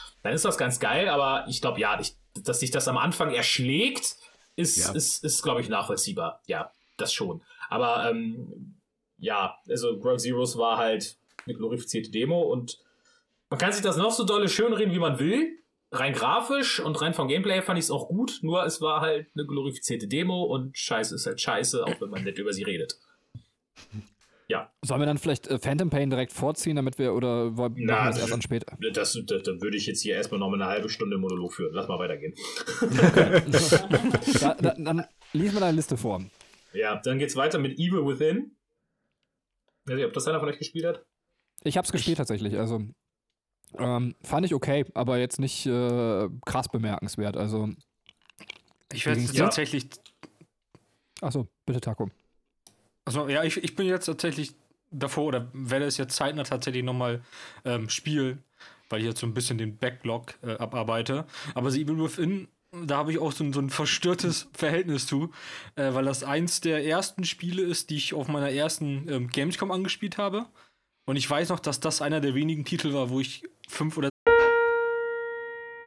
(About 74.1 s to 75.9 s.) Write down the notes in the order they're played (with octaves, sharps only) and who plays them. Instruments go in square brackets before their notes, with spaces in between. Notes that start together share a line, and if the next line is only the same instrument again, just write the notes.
[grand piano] A#4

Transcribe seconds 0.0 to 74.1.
Dann ist das ganz geil, aber ich glaube, ja, ich, dass sich das am Anfang erschlägt, ist, Ja. ist, ist glaube ich, nachvollziehbar. Ja, das schon. Aber ähm, ja, also Ground Zeroes war halt eine glorifizierte Demo und man kann sich das noch so dolle schönreden, wie man will. Rein grafisch und rein vom Gameplay fand ich es auch gut, nur es war halt eine glorifizierte Demo und Scheiße ist halt Scheiße, auch wenn man nicht über sie redet. Ja, Sollen wir dann vielleicht äh, Phantom Pain direkt vorziehen, damit wir, oder wollen wir Na, machen das erst an später? das, das, da würde ich jetzt hier erstmal noch mal eine halbe Stunde Monolog führen. Lass mal weitergehen. Da, da, dann lies mal deine Liste vor. Ja, dann geht's weiter mit Evil Within. Ich weiß nicht, ob das einer von euch gespielt hat. Ich hab's gespielt tatsächlich, also ähm, fand ich okay, aber jetzt nicht äh, krass bemerkenswert. Also, Ich werde dir? tatsächlich. achso, bitte Taco. Also ja, ich, ich bin jetzt tatsächlich davor oder werde es jetzt zeitnah tatsächlich nochmal ähm, spielen, weil ich jetzt so ein bisschen den Backlog äh, abarbeite. Aber The Evil Within, da habe ich auch so ein, so ein verstörtes Verhältnis zu, äh, weil das eins der ersten Spiele ist, die ich auf meiner ersten ähm, Gamescom angespielt habe. Und ich weiß noch, dass das einer der wenigen Titel war, wo ich fünf oder